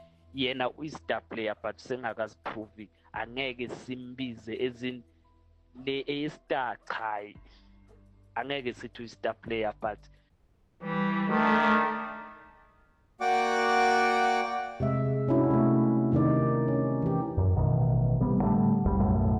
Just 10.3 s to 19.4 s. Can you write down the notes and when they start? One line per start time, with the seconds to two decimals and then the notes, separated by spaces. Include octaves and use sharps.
10.83 E3 G3
11.31 D#3 A3 D4
13.20 A#3 F#4 D5 F#5 G5 D6
14.80 C3 G#3 E5
15.28 C3 C#4 D4 E4 F#4
15.51 C3 A3
16.12 C3 D#3 D#4 D5
16.68 C#4
17.02 E3 G4
17.38 F#2
17.56 A1 B2 D#3
18.20 A1 C3 G3 B3
18.41 A2 D3 G3 A3
18.85 F#1 C2 G3
19.00 B1 F#2 A2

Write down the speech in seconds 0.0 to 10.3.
Yena uyi-star player but sengakaziphruvi angeke simbize ezin le eyestar cha angeke sithi uyi-star player but